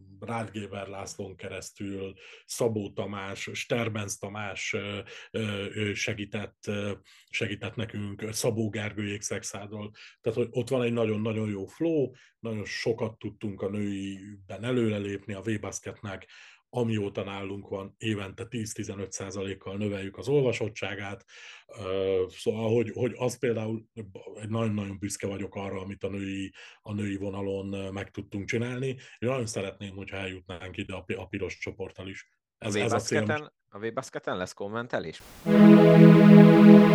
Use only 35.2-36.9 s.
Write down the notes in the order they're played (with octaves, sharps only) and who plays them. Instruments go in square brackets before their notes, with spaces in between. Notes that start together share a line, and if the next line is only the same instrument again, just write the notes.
[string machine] E3 G#3